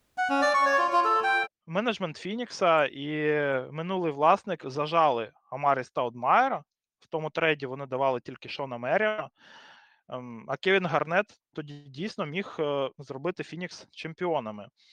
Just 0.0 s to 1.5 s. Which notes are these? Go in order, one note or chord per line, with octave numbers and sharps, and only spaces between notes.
F#5
C#4
D5
C#6
C#5
F4
F4
A4
G5